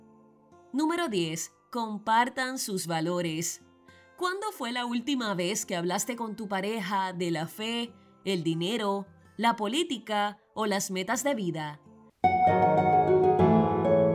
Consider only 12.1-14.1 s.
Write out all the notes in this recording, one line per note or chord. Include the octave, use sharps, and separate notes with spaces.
F#5
G#2 D#3 F#3 D#5
F#5
F#5
G#4
F#4
G#4
G#2 E3 A3 G#4
C#5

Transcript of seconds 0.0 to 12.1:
Número 10. Compartan sus valores. ¿Cuándo fue la última vez que hablaste con tu pareja de la fe, el dinero, la política o las metas de vida?